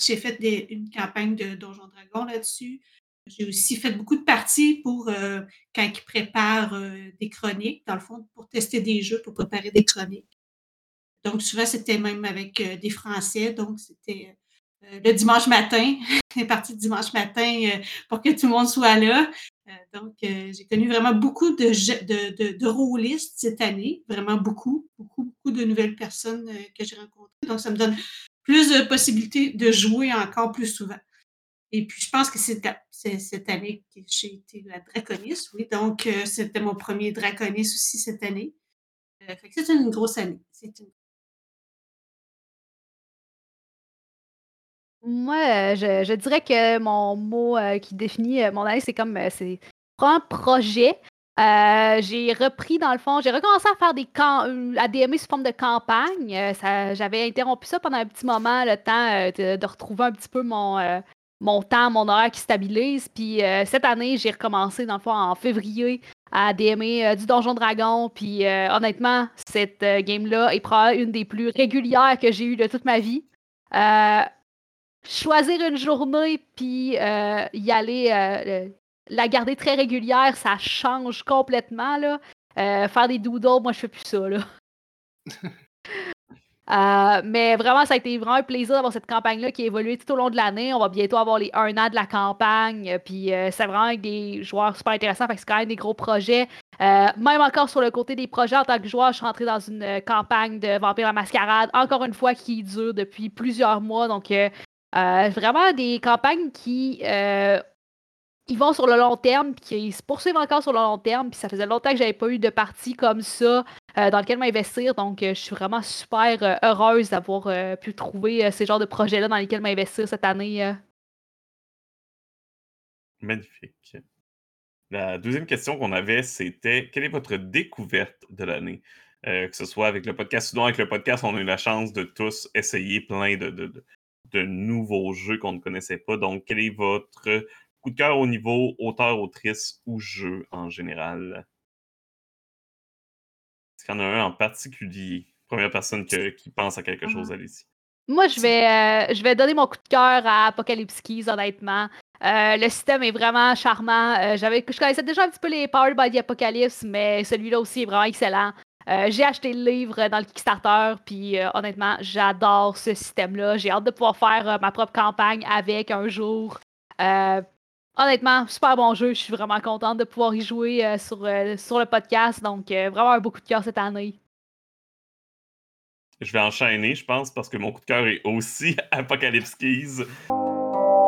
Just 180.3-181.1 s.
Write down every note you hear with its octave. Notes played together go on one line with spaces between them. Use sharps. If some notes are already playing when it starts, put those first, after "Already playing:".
Already playing: G#2 C4
D#3
G3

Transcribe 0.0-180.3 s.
fait une campagne de Donjon Dragon là-dessus. J'ai aussi fait beaucoup de parties pour quand ils préparent des chroniques, dans le fond, pour tester des jeux, pour préparer des chroniques. Donc, souvent, c'était même avec des Français. Donc, c'était euh, le dimanche matin, les parties de dimanche matin euh, pour que tout le monde soit là. Euh, donc, j'ai connu vraiment beaucoup de, de, de, de rôlistes cette année, vraiment beaucoup, beaucoup, beaucoup de nouvelles personnes que j'ai rencontrées. Donc, ça me donne plus de possibilités de jouer encore plus souvent. Et puis, je pense que c'est cette année que j'ai été la Draconis, oui. Donc, c'était mon premier Draconis aussi cette année. c'est une grosse année. C'est une Moi, euh, je, dirais que mon mot euh, qui définit euh, mon année, c'est comme c'est un projet. j'ai repris dans le fond, j'ai recommencé à faire des à DME sous forme de campagne. j'avais interrompu ça pendant un petit moment, le temps de, retrouver un petit peu mon, mon temps, mon horaire qui stabilise. Puis cette année, j'ai recommencé dans le fond en février à DME du Donjon Dragon. Puis honnêtement, cette game-là est probablement une des plus régulières que j'ai eues de toute ma vie choisir une journée puis euh, y aller, euh, la garder très régulière, ça change complètement. Là. Euh, faire des doodles, moi je fais plus ça. Là. mais vraiment, ça a été vraiment un plaisir d'avoir cette campagne-là qui a évolué tout au long de l'année. On va bientôt avoir les un an de la campagne. Puis c'est vraiment avec des joueurs super intéressants. Fait que c'est quand même des gros projets. même encore sur le côté des projets, en tant que joueur, je suis rentrée dans une campagne de Vampire la Mascarade, encore une fois, qui dure depuis plusieurs mois. Donc, euh, vraiment des campagnes qui euh, vont sur le long terme, qui se poursuivent encore sur le long terme. Puis ça faisait longtemps que j'avais pas eu de partie comme ça euh, dans lequel m'investir. Donc je suis vraiment super heureuse d'avoir pu trouver ces genres de projets-là dans lesquels m'investir cette année. Magnifique. La deuxième question qu'on avait, c'était quelle est votre découverte de l'année? que ce soit avec le podcast, sinon avec le podcast, on a eu la chance de tous essayer plein de nouveaux jeux qu'on ne connaissait pas. Donc, quel est votre coup de cœur au niveau auteur, autrice ou jeu en général? Est-ce qu'il y en a un en particulier? Première personne qui pense à quelque chose, ah. allez-y. Moi, je vais, euh, je vais donner mon coup de cœur à Apocalypse Keys, honnêtement. Euh, le système est vraiment charmant. Euh, j'avais, je connaissais déjà un petit peu les Powered by the Apocalypse, mais celui-là aussi est vraiment excellent. Euh, j'ai acheté le livre dans le Kickstarter, puis euh, honnêtement, j'adore ce système-là. J'ai hâte de pouvoir faire euh, ma propre campagne avec un jour. honnêtement, super bon jeu. Je suis vraiment contente de pouvoir y jouer sur, sur le podcast. Donc, vraiment un beau coup de cœur cette année. Je vais enchaîner, je pense, parce que mon coup de cœur est aussi Apocalypse Keys.